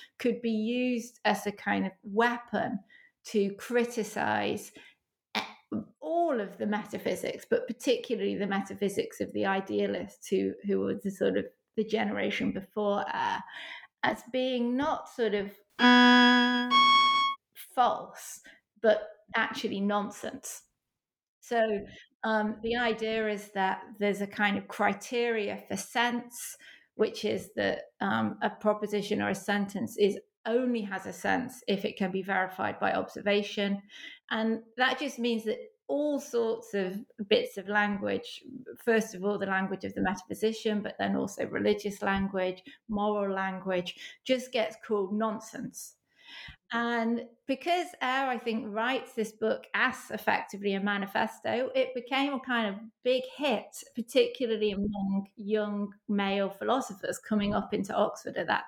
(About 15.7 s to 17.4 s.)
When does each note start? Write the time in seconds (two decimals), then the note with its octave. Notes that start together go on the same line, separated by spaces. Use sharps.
15.80 B3 G#6
16.72 C#6